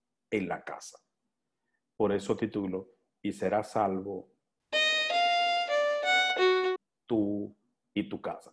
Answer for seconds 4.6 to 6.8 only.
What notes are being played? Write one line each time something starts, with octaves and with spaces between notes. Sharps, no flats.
D#5
F5
D5
F#5
F#4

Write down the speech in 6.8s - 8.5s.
tú y tu casa.